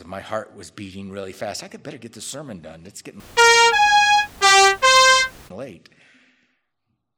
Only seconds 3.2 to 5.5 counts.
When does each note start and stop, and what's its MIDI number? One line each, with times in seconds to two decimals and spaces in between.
3.37 3.68 70
3.74 4.21 80
4.42 4.69 67
4.84 5.22 72